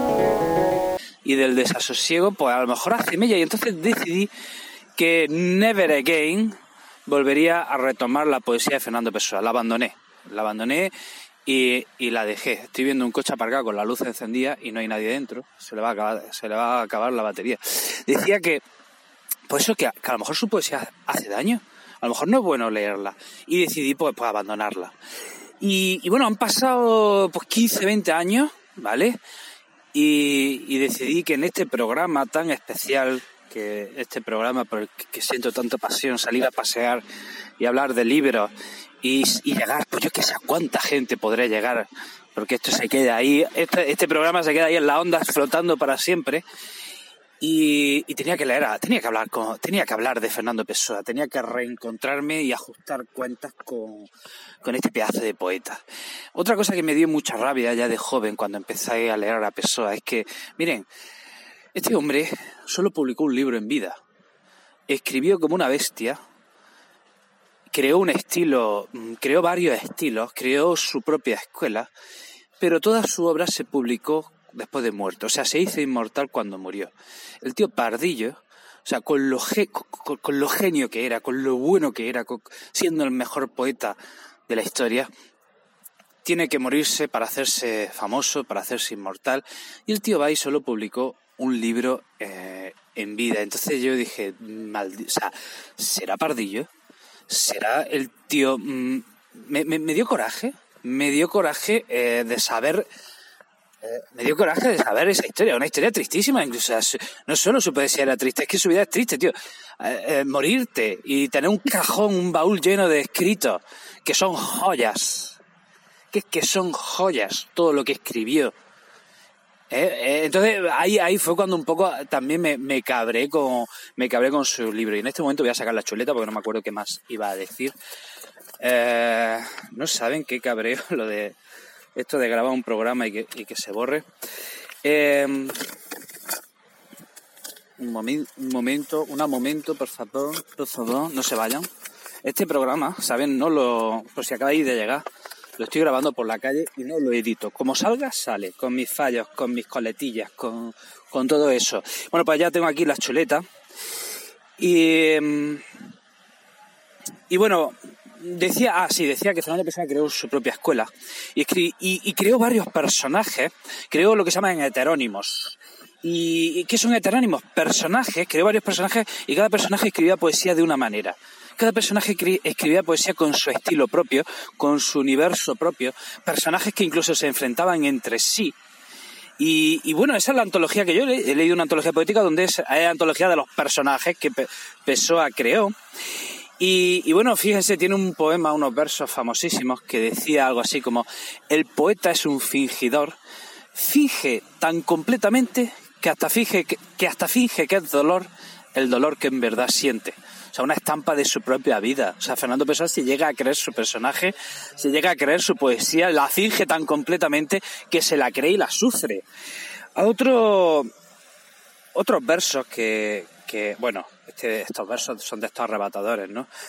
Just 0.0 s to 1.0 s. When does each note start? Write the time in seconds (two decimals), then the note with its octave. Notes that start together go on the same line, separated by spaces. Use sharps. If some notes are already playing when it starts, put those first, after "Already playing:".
Already playing: B3 C#4 D#4
0.09 A3
0.18 F#3
0.25 G#3
0.41 E3
0.56 F#3
0.71 F#3